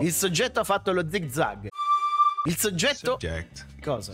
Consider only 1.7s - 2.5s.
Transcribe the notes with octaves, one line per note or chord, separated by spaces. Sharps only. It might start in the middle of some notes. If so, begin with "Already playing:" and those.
D6